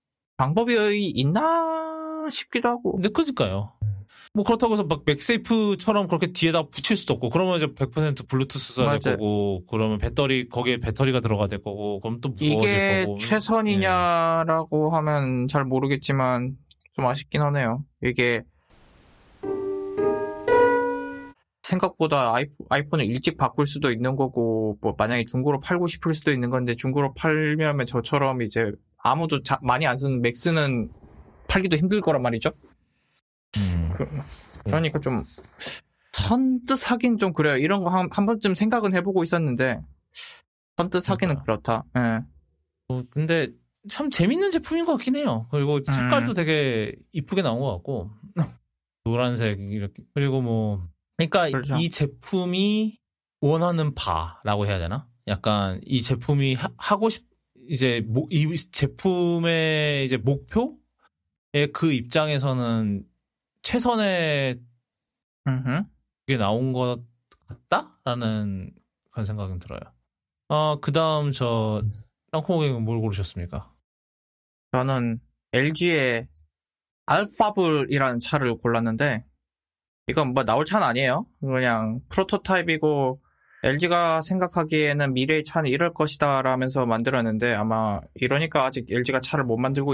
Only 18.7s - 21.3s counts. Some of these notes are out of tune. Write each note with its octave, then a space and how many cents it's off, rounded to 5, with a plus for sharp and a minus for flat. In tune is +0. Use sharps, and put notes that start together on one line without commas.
D4 +15 G4 -15
D#4 +0 G#4 -35
C#4 +0 B4 -30